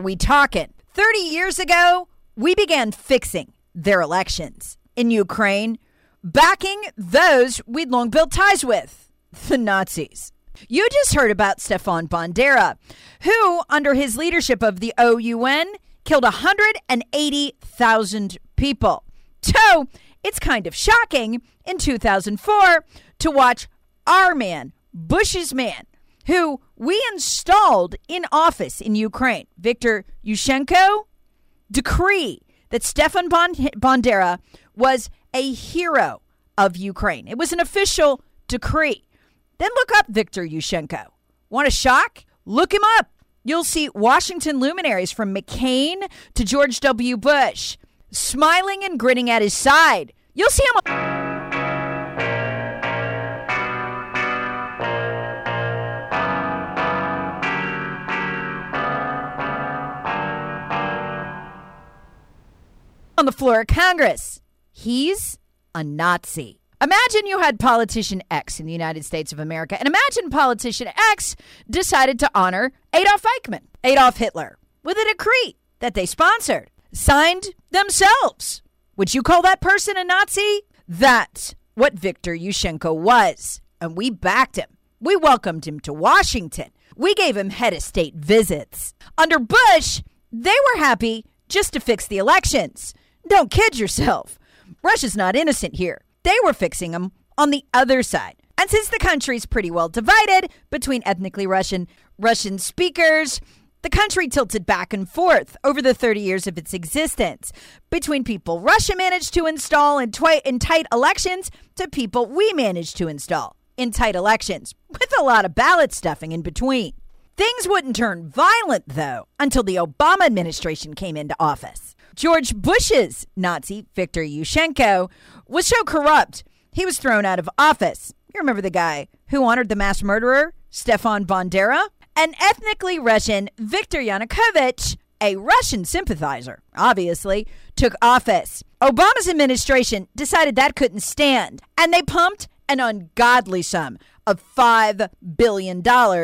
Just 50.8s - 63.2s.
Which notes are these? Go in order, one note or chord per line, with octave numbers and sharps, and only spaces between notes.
C#2 C#3 F#3 C#4 E4
C#2 C#3 F#3 C#4 E4
A#1 A#2 A#3 C#4 G4
A#1 A#2 A#3 C#4 G4
B2 G3 B3 D4 F#4
B2 G3 B3 D4 F#4
A#1 A#2 A#3
A#1 A#2 A#3
F#2 C#3 E3 G3 B3
F#2 C#3 E3 G3 B3
D3 F#3 A#3 C#4 G4
D3 F#3 A#3 C#4 G4
D2 C#3 G3 B3
D2 C#3 G3 B3
G2 D3 F#3 A#3
G2 D3 F#3 A#3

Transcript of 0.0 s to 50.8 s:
we talking? 30 years ago, we began fixing their elections in Ukraine, backing those we'd long built ties with, the Nazis. You just heard about Stefan Bandera, who, under his leadership of the OUN, killed 180,000 people. So it's kind of shocking in 2004 to watch our man, Bush's man, who we installed in office in Ukraine, Viktor Yushchenko, decree that Stefan Bandera was a hero of Ukraine. It was an official decree. Then look up Viktor Yushchenko. Want a shock? Look him up. You'll see Washington luminaries from McCain to George W. Bush smiling and grinning at his side. You'll see him